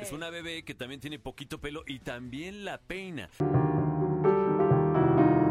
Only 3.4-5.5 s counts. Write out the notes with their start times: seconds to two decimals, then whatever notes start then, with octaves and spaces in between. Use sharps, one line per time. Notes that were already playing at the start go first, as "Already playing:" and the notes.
Already playing: D#2 D3 F#3 F4 G4
3.54 D#2
3.78 D#2
4.01 F#3
4.24 G3 G4 A4
4.47 D#3
4.59 F4 G4
4.71 D#2
4.94 F1 E4 F#4
5.17 G3 D#4 F4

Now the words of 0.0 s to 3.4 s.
es una bebé que también tiene poquito pelo y también la peina.